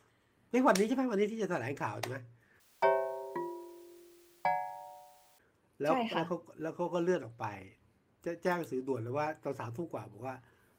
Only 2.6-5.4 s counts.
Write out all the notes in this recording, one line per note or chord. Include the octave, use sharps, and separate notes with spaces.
G4 C5 C#5 E5 G#5 A#5
F4
D5 F#5 G#5 A#5